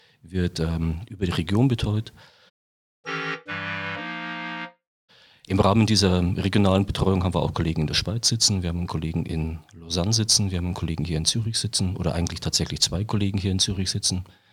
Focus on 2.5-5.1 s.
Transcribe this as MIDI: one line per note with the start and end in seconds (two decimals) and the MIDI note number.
3.06 3.34 51
3.06 3.34 52
3.06 3.34 61
3.06 3.34 67
3.06 3.34 69
3.06 3.34 94
3.48 3.95 43
3.48 3.95 52
3.48 3.95 55
3.48 3.95 71
3.96 4.64 53
3.96 4.64 58
3.96 4.64 63